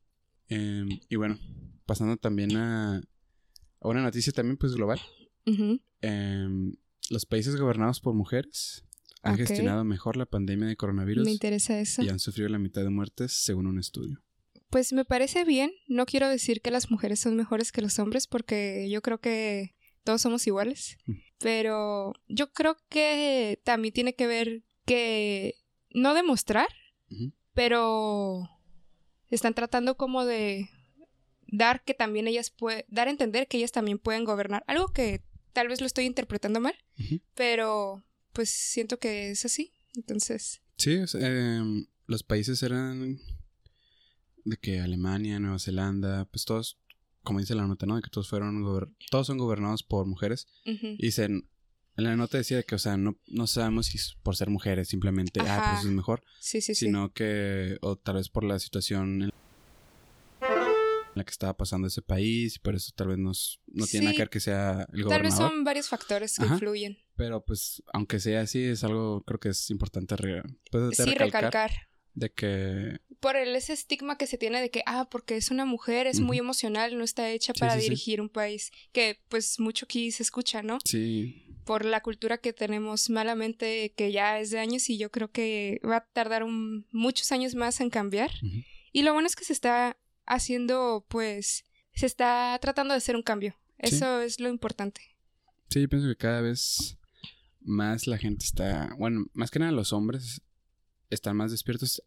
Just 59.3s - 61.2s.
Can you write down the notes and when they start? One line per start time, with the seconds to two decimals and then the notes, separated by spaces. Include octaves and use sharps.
60.42 C4
60.48 A3
60.54 F4
60.60 B3
60.65 A4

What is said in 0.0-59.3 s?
Em, y bueno, pasando también a, a una noticia también pues global. Em, los países gobernados por mujeres han gestionado mejor la pandemia de coronavirus Me interesa eso. y han sufrido la mitad de muertes según un estudio. Pues me parece bien. No quiero decir que las mujeres son mejores que los hombres porque yo creo que todos somos iguales. Mm. Pero yo creo que también tiene que ver que no demostrar, pero están tratando como de dar que también ellas pueden, dar a entender que ellas también pueden gobernar. Algo que tal vez lo estoy interpretando mal, pero pues siento que es así. Entonces, Sí, o sea, em, los países eran de que Alemania, Nueva Zelanda, pues todos, como dice la nota, ¿no? De que todos fueron, todos son gobernados por mujeres. Y dicen, en la nota decía que, o sea, no, no sabemos si es por ser mujeres simplemente, ah, Ajá. pues es mejor, Sí, sí, sí. sino que, o tal vez por la situación en